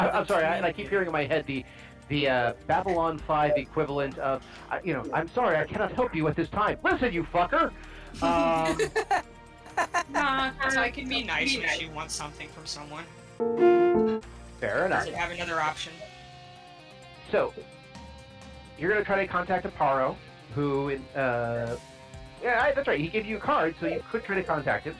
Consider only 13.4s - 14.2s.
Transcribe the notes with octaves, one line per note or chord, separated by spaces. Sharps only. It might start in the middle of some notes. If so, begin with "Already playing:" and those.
Already playing: A#3 A4 A#4
F4
A3 A4